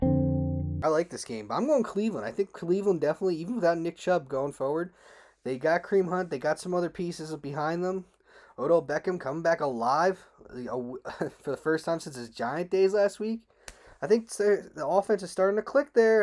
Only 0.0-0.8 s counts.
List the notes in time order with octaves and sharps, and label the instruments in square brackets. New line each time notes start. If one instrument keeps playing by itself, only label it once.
[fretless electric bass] F2 D3 C4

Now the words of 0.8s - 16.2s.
I like this game, but I'm going Cleveland. I think Cleveland definitely, even without Nick Chubb going forward, they got Kareem Hunt. They got some other pieces behind them. Odell Beckham coming back alive for the first time since his Giant days last week. I think the offense is starting to click there.